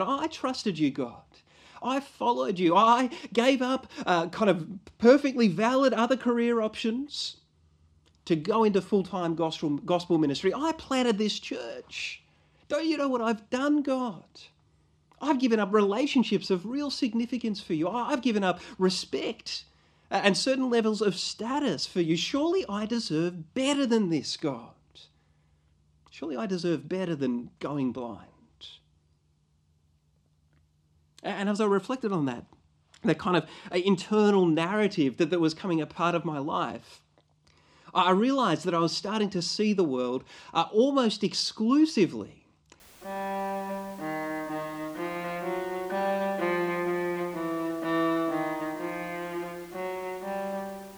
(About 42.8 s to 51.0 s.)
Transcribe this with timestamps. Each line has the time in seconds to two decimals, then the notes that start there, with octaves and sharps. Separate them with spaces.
43.04 G3
44.00 D#3
44.48 D#3
44.96 F3
45.43 F#3
45.91 G3
46.39 F3
46.87 F3
47.34 E3
47.83 E3
48.30 D#3
48.78 F3
49.73 F#3
50.22 G3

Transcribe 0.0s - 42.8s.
I trusted you, God. I followed you. I gave up uh, kind of perfectly valid other career options to go into full time gospel, gospel ministry. I planted this church. Don't you know what I've done, God? I've given up relationships of real significance for you. I've given up respect and certain levels of status for you. Surely I deserve better than this, God. Surely I deserve better than going blind. And as I reflected on that, that kind of internal narrative that, that was coming a part of my life, I realized that I was starting to see the world uh, almost exclusively